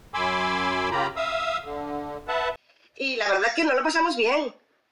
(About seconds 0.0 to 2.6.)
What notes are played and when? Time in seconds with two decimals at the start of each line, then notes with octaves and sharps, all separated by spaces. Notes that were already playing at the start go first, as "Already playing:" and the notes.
0.14 F#2 G#5 B5 C6 D6 E6
0.91 C#3 A#3 F4 G4 A#5 B5
1.16 E5 F5 D#6 E6
1.64 D3
2.28 B4 E5 F#5 A5